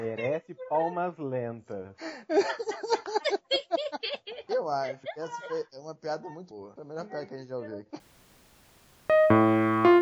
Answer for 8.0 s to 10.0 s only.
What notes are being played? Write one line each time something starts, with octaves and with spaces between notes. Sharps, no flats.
D#5
A2
F4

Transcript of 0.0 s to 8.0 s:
Merece palmas lentas. Eu acho que essa foi é uma piada muito boa. Foi a melhor piada que a gente já ouviu aqui.